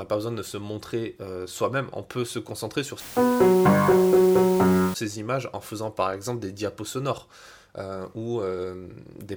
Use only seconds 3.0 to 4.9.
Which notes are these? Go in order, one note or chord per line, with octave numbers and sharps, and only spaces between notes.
B3
F#3
G1
F#3
F#3
F#3
F#2